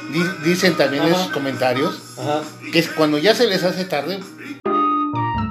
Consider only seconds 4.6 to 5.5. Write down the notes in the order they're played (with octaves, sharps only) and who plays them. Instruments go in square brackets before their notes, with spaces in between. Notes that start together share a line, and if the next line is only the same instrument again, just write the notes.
[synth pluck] G#3 F4 G4 [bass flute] D4 [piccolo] D#6
[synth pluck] A#2 D6 [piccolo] A#5
[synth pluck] C#2 G2 E6 [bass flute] A3